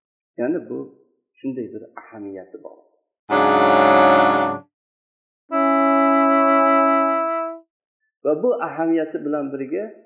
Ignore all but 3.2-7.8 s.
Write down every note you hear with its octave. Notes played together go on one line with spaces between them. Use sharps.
G#2 C#3 F#3 D4
C#4 E4